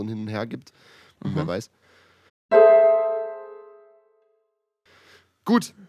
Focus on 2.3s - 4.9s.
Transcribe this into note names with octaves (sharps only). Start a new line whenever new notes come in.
G#4 A4 C5 E5